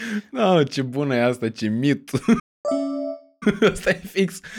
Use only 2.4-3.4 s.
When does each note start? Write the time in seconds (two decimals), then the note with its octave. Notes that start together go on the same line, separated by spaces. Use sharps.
2.65 D5
2.68 E5
2.71 C#4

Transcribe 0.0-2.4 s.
Da, ce bună e asta, ce mit.